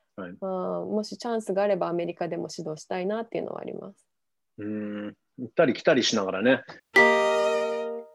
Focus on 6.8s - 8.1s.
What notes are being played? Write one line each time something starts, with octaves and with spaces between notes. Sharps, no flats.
A#3 G4 A#4 D#5 B6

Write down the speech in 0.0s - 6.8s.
はい、まあ、もしチャンスがあればアメリカでも指導したいなっていうのはあります。うん行ったり来たりしながらね